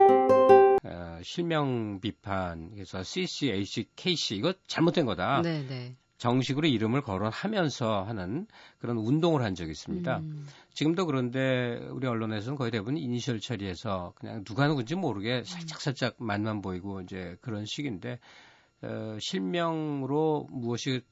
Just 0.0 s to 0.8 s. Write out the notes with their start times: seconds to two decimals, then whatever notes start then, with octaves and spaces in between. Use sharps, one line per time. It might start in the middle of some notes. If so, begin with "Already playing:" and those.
Already playing: G4
0.09 C4
0.29 C5
0.49 G4